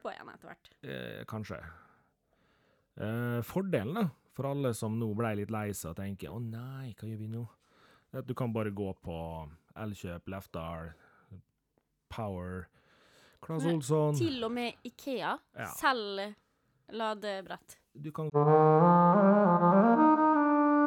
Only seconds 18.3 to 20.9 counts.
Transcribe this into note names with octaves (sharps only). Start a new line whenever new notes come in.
D3
D#3
F3
G#3
G3
G#3
F3
F3
G3
A#3
D#4
D#4
D4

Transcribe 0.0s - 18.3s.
på igjen etter hvert. eh, kanskje. Eh, fordelen da, for alle som nå ble litt lei seg og tenker 'Å nei, hva gjør vi nå?' at du kan bare gå på Elkjøp, Lefdal, Power, Claes Olsson Til og med Ikea Ja. selger ladebrett. Du kan